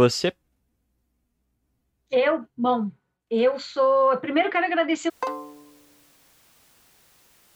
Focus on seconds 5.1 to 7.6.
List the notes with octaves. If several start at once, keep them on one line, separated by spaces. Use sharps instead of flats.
D3 C5